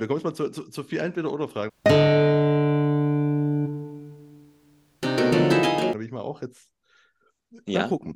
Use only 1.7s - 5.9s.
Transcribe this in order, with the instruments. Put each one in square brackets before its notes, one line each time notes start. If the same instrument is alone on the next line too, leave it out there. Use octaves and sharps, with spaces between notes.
[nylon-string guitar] D3 D#5
[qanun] C3 D4 D#4
B2 A3 A#4
D3 F3 F#3 A4
D#4 E4 G#4 E5
D#5 F5 G#5
F#3 A#3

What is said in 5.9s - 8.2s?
Da will ich mal auch jetzt Ja. gucken.